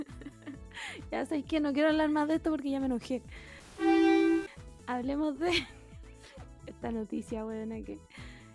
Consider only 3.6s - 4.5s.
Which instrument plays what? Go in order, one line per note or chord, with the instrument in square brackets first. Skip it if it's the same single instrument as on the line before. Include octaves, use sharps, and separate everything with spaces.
[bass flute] E4 [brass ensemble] G4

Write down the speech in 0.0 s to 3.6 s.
ya sabéis que no quiero hablar más de esto porque ya me enojé.